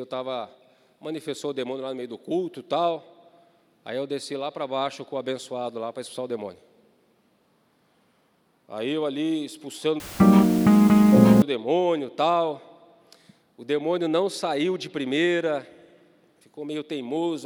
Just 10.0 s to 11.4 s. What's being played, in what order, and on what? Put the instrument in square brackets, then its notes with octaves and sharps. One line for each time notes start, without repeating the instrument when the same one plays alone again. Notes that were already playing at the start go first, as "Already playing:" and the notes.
[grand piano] F#3 A#3 D#4 [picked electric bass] G3
[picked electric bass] G#3
G#3
[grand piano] A#2 F#3 A3 C4